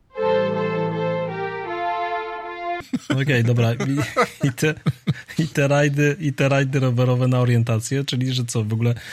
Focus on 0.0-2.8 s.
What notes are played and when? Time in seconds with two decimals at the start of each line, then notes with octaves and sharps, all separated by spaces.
0.18 A2 E3 G3 A4 C5
0.55 A4 C5
0.93 A4 C5
1.31 G4 A#4
1.68 F4 A4
2.44 F4